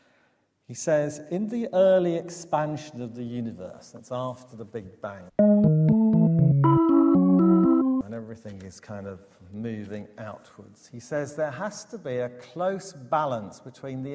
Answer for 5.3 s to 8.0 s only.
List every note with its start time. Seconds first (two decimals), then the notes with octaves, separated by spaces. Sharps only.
5.39 G#3
5.64 D#3
5.89 A3
6.13 E3
6.39 C#3
6.64 E4
6.89 C#4
7.15 F#3
7.39 E4
7.64 C4